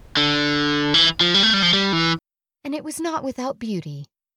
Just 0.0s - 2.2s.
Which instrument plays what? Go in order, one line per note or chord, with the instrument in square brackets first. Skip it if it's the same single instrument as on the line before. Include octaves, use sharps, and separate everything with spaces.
[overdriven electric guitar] D3
E3
F3
G3
A3
G3
F3
G3
E3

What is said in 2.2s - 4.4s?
and it was not without beauty,